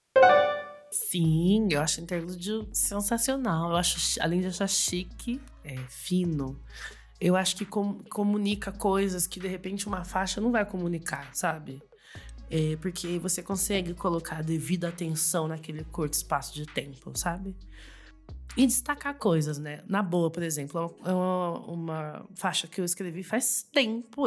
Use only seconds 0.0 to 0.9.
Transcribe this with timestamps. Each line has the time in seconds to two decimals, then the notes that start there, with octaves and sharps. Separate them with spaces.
0.16 C5
0.23 F#5
0.29 D5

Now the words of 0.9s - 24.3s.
Sim, eu acho interlúdio sensacional. Eu acho, além de achar chique, é fino. Eu acho que com- comunica coisas que de repente uma faixa não vai comunicar, sabe? É, porque você consegue colocar devida atenção naquele curto espaço de tempo, sabe? E destacar coisas, né? Na boa, por exemplo, é uma, uma faixa que eu escrevi faz tempo.